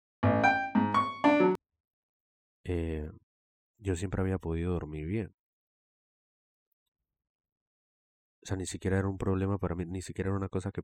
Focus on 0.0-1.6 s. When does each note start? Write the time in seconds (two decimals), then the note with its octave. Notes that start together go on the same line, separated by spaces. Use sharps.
0.23 A1
0.44 G5
0.75 G#2
0.94 C#6
1.24 D4
1.40 F#3